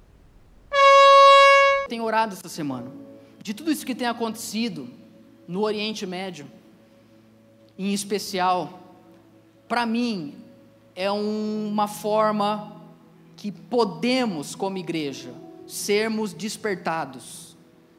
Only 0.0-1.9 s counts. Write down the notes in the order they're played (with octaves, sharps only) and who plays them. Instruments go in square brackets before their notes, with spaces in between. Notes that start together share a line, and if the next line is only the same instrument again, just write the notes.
[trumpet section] C#5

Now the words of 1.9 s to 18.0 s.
tenho orado essa semana. De tudo isso que tem acontecido no Oriente Médio, em especial, para mim é uma forma que podemos, como igreja, sermos despertados